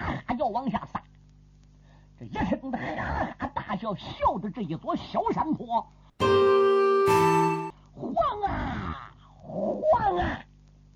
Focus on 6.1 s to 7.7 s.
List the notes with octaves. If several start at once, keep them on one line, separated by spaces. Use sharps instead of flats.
A#3 G4 C5
E3 A5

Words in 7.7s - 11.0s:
晃啊晃啊！